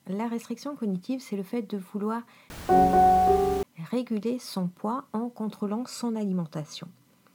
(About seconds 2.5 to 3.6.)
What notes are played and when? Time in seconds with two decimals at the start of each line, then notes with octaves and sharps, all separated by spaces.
2.69 C#2 C#3 F#3 F#4
2.93 F#4
3.27 G4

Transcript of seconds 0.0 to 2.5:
La restriction cognitive, c'est le fait de vouloir